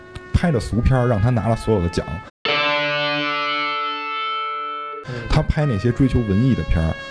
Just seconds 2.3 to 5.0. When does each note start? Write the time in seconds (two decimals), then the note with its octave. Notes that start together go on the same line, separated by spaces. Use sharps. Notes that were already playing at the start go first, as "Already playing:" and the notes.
2.46 A4 D5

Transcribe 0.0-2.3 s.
拍的俗片让他拿了所有的奖，